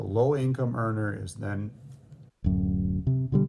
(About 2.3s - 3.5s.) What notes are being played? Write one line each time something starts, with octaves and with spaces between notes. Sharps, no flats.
D1 F#2
C3
B2 D3 G3